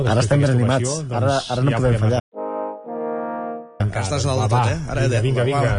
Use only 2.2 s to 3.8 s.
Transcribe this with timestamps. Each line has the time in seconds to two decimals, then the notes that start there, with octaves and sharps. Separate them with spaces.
2.34 G#3 C4 D#4 A#4
2.85 D#3 F3 A#3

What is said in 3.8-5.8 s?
arrencar. Va, va, vinga, vinga, vinga.